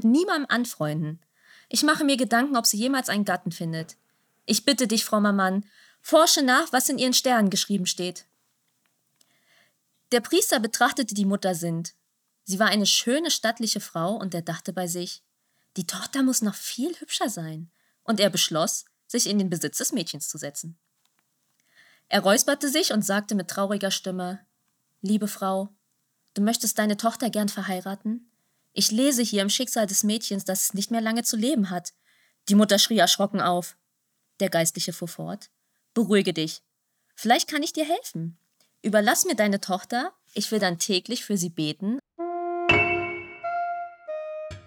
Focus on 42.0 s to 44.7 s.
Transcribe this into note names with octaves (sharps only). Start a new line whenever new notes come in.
F4
C#7 E7
F5
D#5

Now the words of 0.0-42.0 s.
niemandem anfreunden. Ich mache mir Gedanken, ob sie jemals einen Gatten findet. Ich bitte dich, frommer Mann, forsche nach, was in ihren Sternen geschrieben steht. Der Priester betrachtete die Mutter Sind. Sie war eine schöne, stattliche Frau und er dachte bei sich, die Tochter muss noch viel hübscher sein. Und er beschloss, sich in den Besitz des Mädchens zu setzen. Er räusperte sich und sagte mit trauriger Stimme, Liebe Frau, du möchtest deine Tochter gern verheiraten? Ich lese hier im Schicksal des Mädchens, dass es nicht mehr lange zu leben hat. Die Mutter schrie erschrocken auf. Der Geistliche fuhr fort. Beruhige dich. Vielleicht kann ich dir helfen. Überlass mir deine Tochter, ich will dann täglich für sie beten